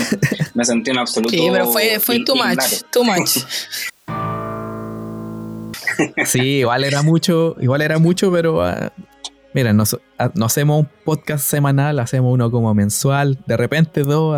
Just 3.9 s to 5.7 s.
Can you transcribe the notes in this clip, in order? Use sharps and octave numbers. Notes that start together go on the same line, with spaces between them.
A1 D5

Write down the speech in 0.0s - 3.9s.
Me sentí en absoluto. Sí, pero fue, fue too much, too much.